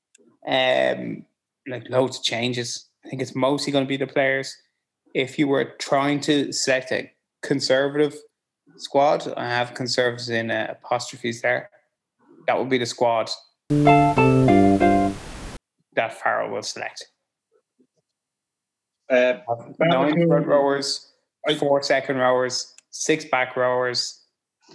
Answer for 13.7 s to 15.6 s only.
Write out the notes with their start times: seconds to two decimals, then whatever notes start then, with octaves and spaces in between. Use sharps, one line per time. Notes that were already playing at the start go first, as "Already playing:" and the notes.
Already playing: D3
13.85 A4 F5 A5
14.16 C3 A4 D5 A5
14.48 G2 F4 D5 F5
14.80 G2 F4 C5 F5